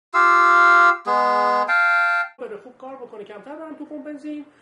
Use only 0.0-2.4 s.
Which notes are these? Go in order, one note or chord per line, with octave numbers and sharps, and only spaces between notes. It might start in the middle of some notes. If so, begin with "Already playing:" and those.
F4 G4 F5 E6
G#3 B3 G#4
F5 G5 A5